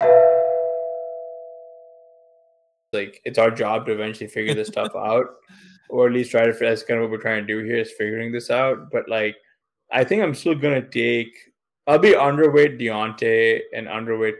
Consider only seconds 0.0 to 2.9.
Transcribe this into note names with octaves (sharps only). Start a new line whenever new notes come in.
B4 E5 F5